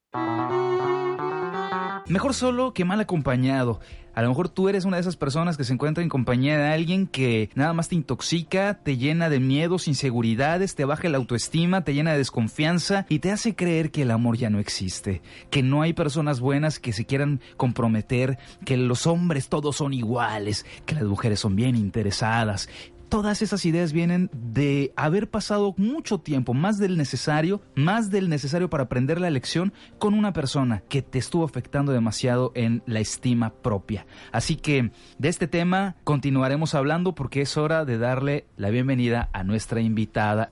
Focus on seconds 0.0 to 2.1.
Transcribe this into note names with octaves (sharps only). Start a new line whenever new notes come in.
B2 E4
A#2
B2
C3 F#4
C3
C#3
D3 F#4
D#3
F3
F#3 G4
F#3
G3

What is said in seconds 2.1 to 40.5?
Mejor solo que mal acompañado. A lo mejor tú eres una de esas personas que se encuentra en compañía de alguien que nada más te intoxica, te llena de miedos, inseguridades, te baja la autoestima, te llena de desconfianza y te hace creer que el amor ya no existe, que no hay personas buenas que se quieran comprometer, que los hombres todos son iguales, que las mujeres son bien interesadas todas esas ideas vienen de haber pasado mucho tiempo, más del necesario, más del necesario para aprender la lección con una persona que te estuvo afectando demasiado en la estima propia. Así que de este tema continuaremos hablando porque es hora de darle la bienvenida a nuestra invitada,